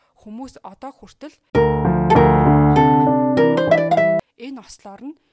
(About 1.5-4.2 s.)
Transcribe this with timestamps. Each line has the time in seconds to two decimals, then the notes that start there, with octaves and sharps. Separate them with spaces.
1.55 D2 A#4
1.85 F3
2.10 A4
2.15 D2 A#4
2.46 D3
2.76 C3 A4
3.07 D4
3.37 E3 A#4
3.57 C5
3.67 E3 E5
3.77 D5
3.91 F5
3.97 G3 E5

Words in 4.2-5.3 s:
энэ ослоор нь